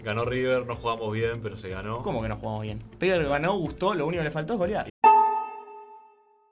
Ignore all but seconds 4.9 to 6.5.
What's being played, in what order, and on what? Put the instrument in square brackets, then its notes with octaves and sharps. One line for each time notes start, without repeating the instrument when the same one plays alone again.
[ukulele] G#4 A5